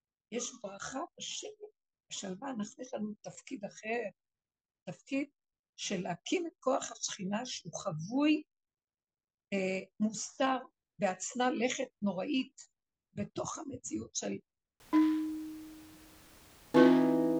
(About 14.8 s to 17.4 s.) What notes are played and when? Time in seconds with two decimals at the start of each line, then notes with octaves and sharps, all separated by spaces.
14.93 D#4
16.74 E3 C4 D#4 F4 B4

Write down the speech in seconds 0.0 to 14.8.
יש ברכה בשקט בשלווה אנחנו יש לנו תפקיד אחר, תפקיד של להקים את כוח השכינה שהוא חבוי, אה, מוסתר בעצנה לכת נוראית בתוך המציאות של